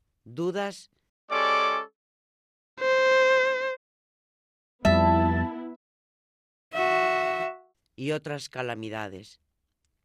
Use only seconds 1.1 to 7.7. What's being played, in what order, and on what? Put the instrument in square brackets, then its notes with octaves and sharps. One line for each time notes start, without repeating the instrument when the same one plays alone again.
[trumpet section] G#3 C#4 G4 A4 D5 D6
[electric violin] C5
[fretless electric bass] F2 G3 [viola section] B3 E4 [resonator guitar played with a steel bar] E5 [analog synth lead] A5
[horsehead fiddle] F#4 E5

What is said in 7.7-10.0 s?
y otras calamidades.